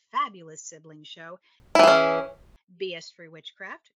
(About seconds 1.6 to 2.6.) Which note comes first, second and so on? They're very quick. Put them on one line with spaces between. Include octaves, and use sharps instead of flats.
E4 E3 G#4 C#4